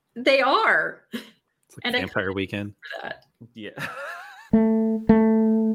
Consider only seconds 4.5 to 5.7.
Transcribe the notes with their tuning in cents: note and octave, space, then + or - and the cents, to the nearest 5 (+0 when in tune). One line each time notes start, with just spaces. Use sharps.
A3 +15
A3 +10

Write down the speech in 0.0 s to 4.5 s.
they are It's like And I Vampire Weekend. for that. Yeah.